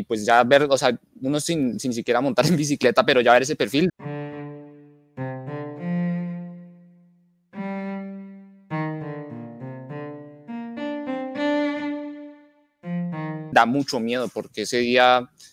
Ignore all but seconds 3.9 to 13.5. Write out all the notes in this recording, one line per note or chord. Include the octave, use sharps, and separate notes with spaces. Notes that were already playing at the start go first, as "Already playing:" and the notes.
D3
C3
D3
F3
G3
D#3
D3
A#2
C3
D3
A#3
D4
C4
D4
F3
D#3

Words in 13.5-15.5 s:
da mucho miedo, porque ese día